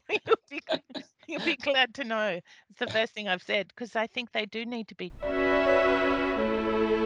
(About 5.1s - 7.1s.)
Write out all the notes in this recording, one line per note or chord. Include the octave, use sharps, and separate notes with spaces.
C#4 F#4 B4 D5 E5
D5
C#5
A3 E4 A4 C#5
C#5